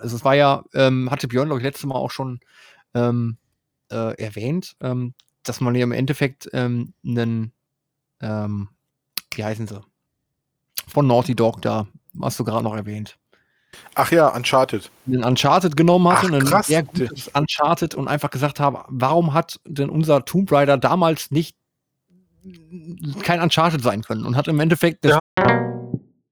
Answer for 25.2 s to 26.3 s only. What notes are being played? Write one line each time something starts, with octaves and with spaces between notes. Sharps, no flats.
B2 F#3 G3 A#3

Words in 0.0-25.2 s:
Also es war ja, ähm, hatte Björn, glaube ich, letztes Mal auch schon ähm, äh, erwähnt, ähm, dass man ja im Endeffekt ähm, einen, ähm, wie heißen sie? Von Naughty Dog da, hast du gerade noch erwähnt. Ach ja, Uncharted. einen Uncharted genommen hatte, Ach, einen krass. sehr gutes Uncharted und einfach gesagt habe, warum hat denn unser Tomb Raider damals nicht kein Uncharted sein können und hat im Endeffekt das Ja.